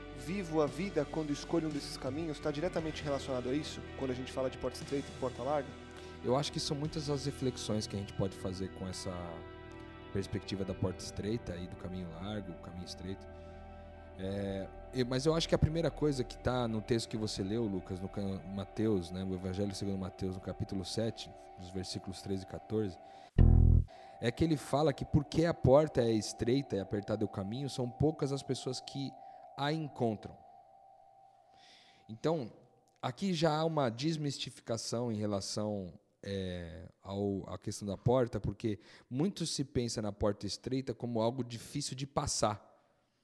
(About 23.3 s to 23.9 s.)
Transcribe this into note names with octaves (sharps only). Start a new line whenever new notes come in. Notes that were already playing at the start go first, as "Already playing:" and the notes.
E1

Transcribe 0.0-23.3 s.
vivo a vida quando escolho um desses caminhos, está diretamente relacionado a isso, quando a gente fala de porta estreita e porta larga? Eu acho que são muitas as reflexões que a gente pode fazer com essa perspectiva da porta estreita e do caminho largo, caminho estreito. É, mas eu acho que a primeira coisa que está no texto que você leu, Lucas, no Mateus, né, o Evangelho segundo Mateus, no capítulo 7, nos versículos 13 e 14,